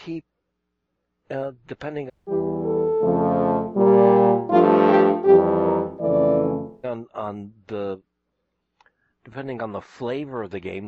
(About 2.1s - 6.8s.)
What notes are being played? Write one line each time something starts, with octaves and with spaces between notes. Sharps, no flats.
E2 E3 G3 G4
A4
F2 C#3 F3 A3
A#2 G3
G2 F3 A3 F4
G4
F2 E3 G3 G4
A#4
F2 C#3 E3 A3 D5